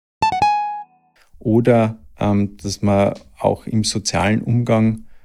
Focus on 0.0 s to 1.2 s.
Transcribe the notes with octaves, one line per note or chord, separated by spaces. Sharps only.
A5
F#5
G#5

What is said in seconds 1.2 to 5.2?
oder ähm, dass man auch im sozialen Umgang